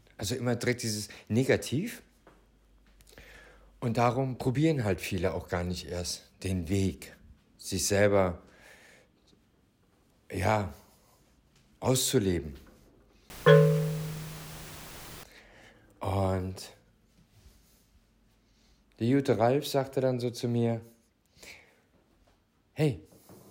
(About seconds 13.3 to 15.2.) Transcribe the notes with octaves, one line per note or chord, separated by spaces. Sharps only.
D#3 A4 C#5 C6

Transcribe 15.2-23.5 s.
Und der gute Ralf sagte dann so zu mir, hey,